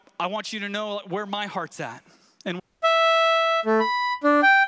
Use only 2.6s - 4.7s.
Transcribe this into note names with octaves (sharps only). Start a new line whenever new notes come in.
E5
A3
B5
D4
G5